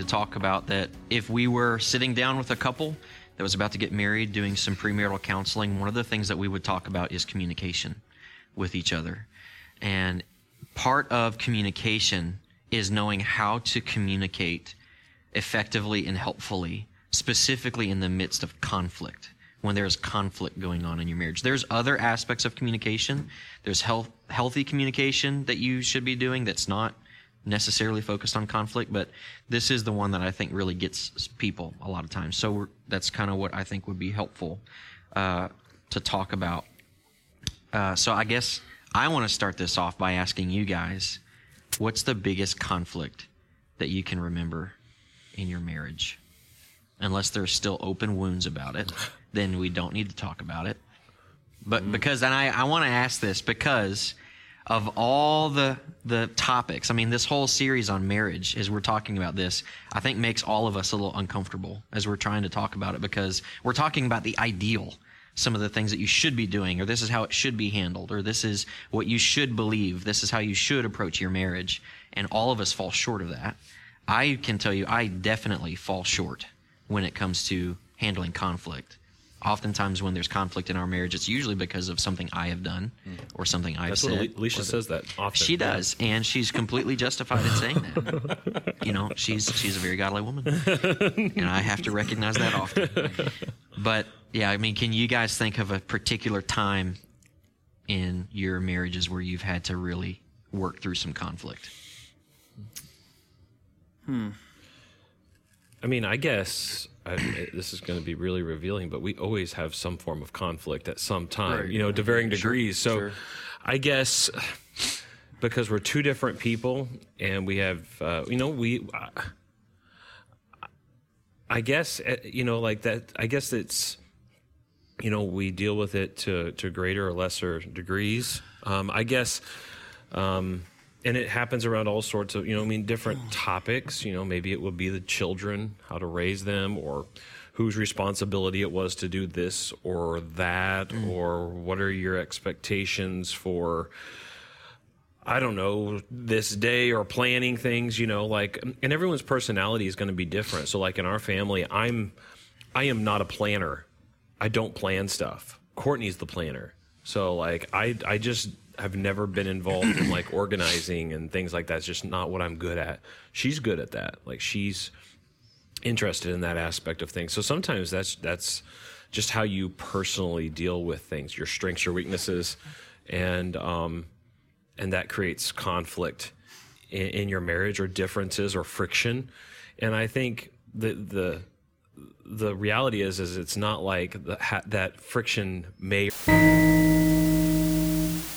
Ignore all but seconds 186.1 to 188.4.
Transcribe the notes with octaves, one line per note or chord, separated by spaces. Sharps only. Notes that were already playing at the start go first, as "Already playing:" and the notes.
G#1 E3 D#4 B6